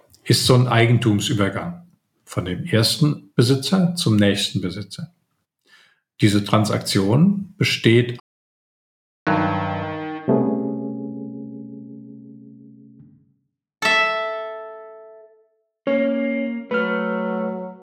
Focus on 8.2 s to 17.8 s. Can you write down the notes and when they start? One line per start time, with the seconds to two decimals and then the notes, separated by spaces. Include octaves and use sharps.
9.27 G2 D#3 F#3
10.28 C3 G3 A3 B3 C#4 G#4
13.82 A4 E5
15.87 A#3 C#4 C#5
16.71 F#3 A3 B4 F6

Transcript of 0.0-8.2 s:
ist so ein Eigentumsübergang von dem ersten Besitzer zum nächsten Besitzer. Diese Transaktion besteht